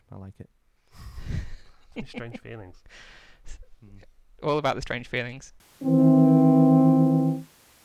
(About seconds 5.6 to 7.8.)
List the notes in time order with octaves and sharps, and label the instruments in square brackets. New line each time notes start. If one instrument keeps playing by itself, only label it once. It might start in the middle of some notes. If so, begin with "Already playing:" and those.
[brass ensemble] D#3 E3 C4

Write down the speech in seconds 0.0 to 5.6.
I like it. Strange feelings. All about the strange feelings.